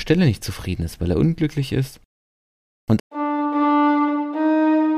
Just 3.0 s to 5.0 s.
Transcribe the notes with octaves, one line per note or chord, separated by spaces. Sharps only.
D4
D4
D#4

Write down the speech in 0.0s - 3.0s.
Stelle nicht zufrieden ist, weil er unglücklich ist und